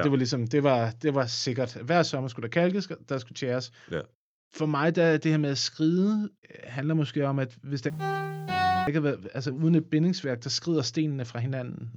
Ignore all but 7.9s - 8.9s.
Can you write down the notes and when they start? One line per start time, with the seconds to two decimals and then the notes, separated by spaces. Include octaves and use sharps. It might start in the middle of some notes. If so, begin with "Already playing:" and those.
Already playing: D#3
8.00 G4
8.48 F#2 F#3 F#4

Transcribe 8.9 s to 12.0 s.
ikke har været, altså uden et bindingsværk, der skrider stenene fra hinanden.